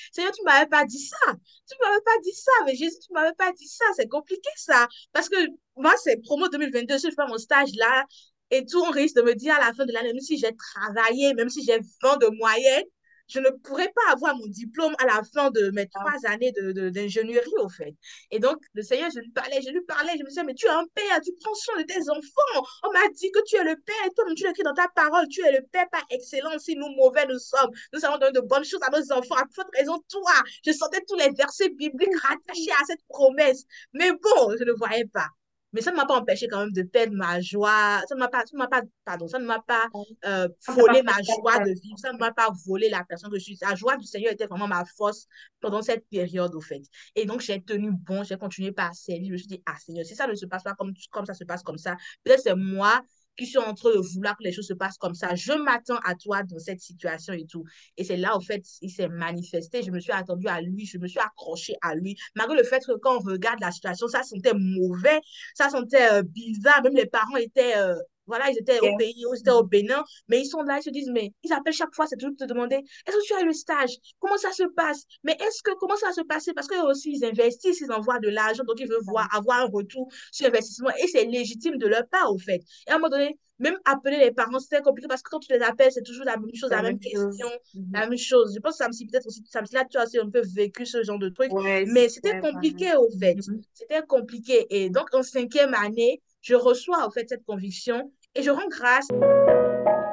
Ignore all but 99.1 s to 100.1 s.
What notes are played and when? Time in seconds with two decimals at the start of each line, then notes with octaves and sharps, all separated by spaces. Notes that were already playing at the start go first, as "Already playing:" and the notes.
Already playing: B2 G#3 B3
99.22 C#5
99.47 B4 D#5
99.86 D#5 G#5